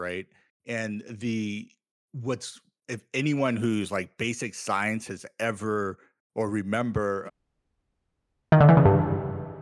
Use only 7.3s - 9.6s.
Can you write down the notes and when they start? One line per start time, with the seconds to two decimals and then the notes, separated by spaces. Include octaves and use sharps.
8.52 D#3
8.60 D3
8.69 E3
8.77 C#3
8.85 G2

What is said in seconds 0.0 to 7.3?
right? And the what's if anyone who's like basic science has ever or remember